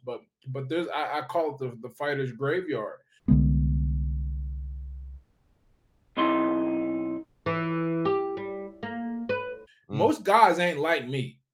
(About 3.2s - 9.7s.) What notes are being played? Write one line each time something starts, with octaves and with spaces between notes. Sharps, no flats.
C2 D3 G#3 B3
B1 C4 D#4 E4 C6
E3
G4
G3
A#3
B4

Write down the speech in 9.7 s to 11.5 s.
Mm. Most guys ain't like me.